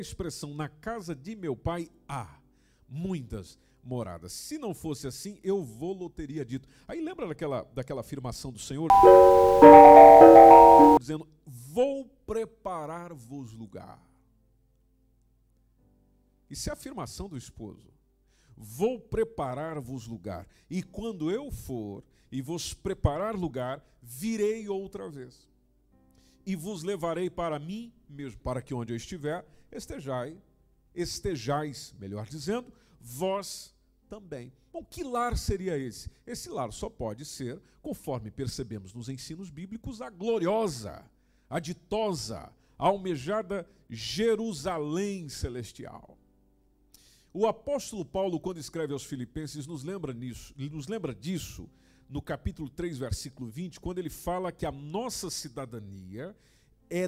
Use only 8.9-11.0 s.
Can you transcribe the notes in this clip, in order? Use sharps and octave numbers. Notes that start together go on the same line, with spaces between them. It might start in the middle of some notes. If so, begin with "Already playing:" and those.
Already playing: G5 B5
F#4 A#4 C#5
D4 A#4 D5 A#5
G5
F#5
E5 G5
E4 A#4 C#5 F#5
E5 G5
F#5 A#5
D4 A#4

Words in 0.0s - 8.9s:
expressão: na casa de meu pai há muitas morada. Se não fosse assim, eu vou teria dito. Aí lembra daquela, daquela afirmação do Senhor